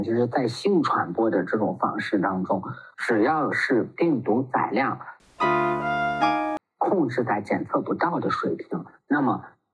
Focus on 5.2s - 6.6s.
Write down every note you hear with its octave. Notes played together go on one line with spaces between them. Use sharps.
D2 F4 B5 D#6
F5
D#4 G#5 D6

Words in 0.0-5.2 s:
就是在性传播的这种方式当中，只要是病毒载量